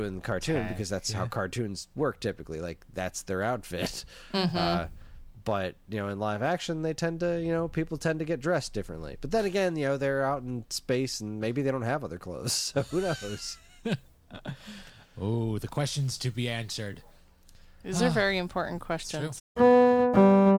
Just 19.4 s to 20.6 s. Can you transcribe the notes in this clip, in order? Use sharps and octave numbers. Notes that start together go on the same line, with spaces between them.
B3
G3